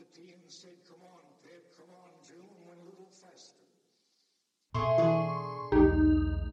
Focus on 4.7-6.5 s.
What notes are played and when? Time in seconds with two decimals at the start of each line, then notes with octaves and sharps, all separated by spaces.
4.74 B2 A3 G#4 C6 C#6
4.98 E3 D4 G#4
5.72 B1 E2 A3 D#4 G4